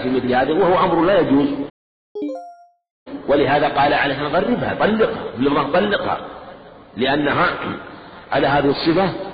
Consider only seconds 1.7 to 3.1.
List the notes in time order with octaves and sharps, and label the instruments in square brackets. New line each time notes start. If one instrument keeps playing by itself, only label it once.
[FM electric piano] G#4
D4
C5
F5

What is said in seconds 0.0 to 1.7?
في مثل هذا وهو أمر لا يجوز.